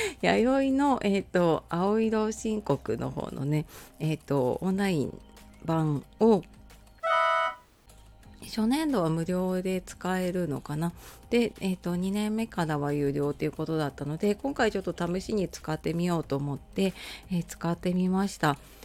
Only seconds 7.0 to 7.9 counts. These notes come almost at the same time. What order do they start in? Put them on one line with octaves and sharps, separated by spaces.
E5 F#5 D#5 B5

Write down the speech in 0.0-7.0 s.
生、弥生の、えっと、青色申告の方のね、えっと、オンライン版を、